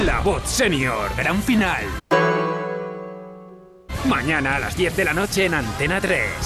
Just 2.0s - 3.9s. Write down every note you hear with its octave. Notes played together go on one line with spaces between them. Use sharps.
E3 F#3 G4 A4 B4 C#5